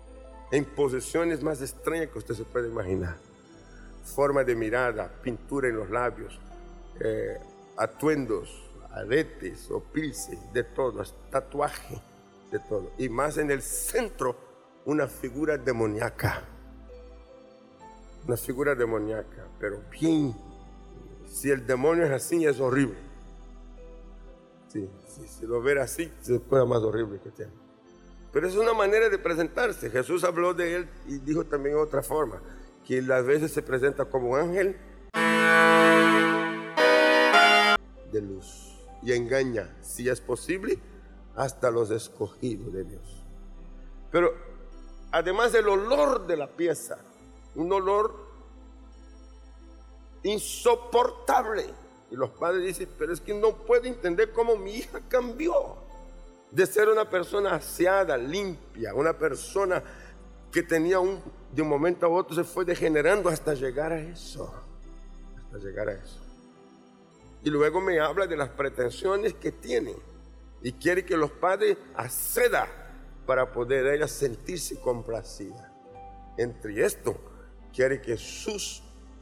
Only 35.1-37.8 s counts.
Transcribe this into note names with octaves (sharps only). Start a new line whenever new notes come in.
E3 A3
B3 C#4 D#4 G4 B4
G#3 F5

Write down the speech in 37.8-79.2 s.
de luz y engaña, si es posible, hasta los escogidos de Dios. Pero además del olor de la pieza, un olor insoportable. Y los padres dicen, pero es que no puedo entender cómo mi hija cambió de ser una persona aseada, limpia, una persona que tenía un, de un momento a otro se fue degenerando hasta llegar a eso, hasta llegar a eso. Y luego me habla de las pretensiones que tiene y quiere que los padres acceda para poder ella sentirse complacida. Entre esto, quiere que sus